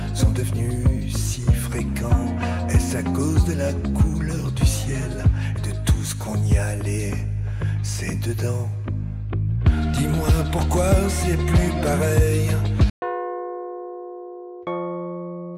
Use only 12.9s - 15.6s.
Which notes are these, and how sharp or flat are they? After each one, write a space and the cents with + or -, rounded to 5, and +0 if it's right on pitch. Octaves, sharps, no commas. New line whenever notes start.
F4 +40 G#4 +0 B4 +0
F3 +0 D#5 -45 C#6 +0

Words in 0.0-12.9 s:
sont devenus si fréquents? Est-ce à cause de la couleur du ciel et de tout ce qu'on y a C'est dedans? Dis-moi pourquoi c'est plus pareil.